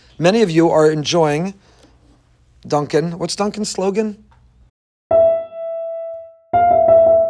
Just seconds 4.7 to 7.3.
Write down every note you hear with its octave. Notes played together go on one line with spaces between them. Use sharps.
E5
F5
E5
E5
E5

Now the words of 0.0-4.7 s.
Many of you are enjoying Dunkin. What's Dunkin's slogan?